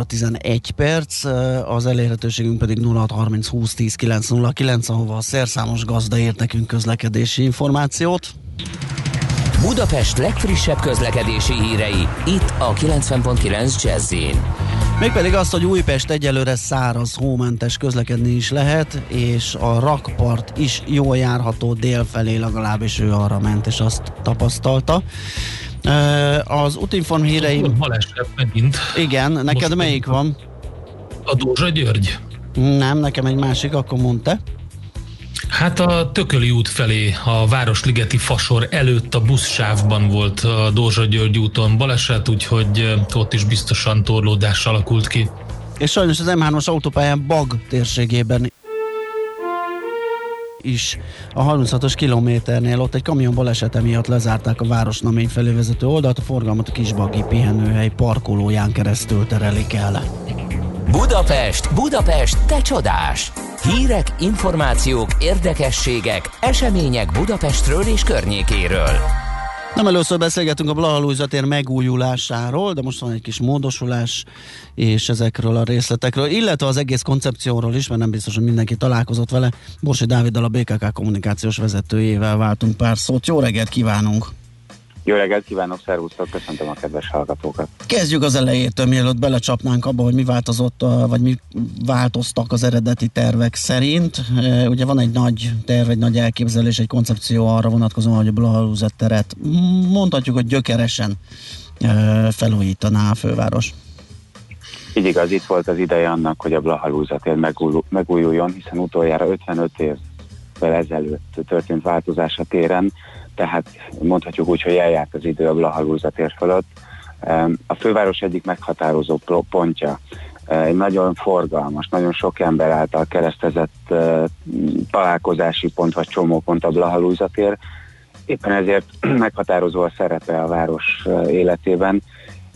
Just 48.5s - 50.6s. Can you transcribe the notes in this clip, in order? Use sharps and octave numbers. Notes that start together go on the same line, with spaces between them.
A4
F4
A#4